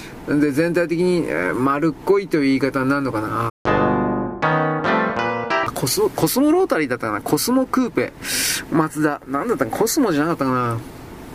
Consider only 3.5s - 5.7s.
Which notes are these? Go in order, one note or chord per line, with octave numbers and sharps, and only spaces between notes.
G1 B2 G#3 A5
D#3 B3 C#4
F3 G3 A3 C4 B4
A#2 B4
E4 G4 A#5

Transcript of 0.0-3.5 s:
で、全体的に、え、丸っこいという言い方になるのかな。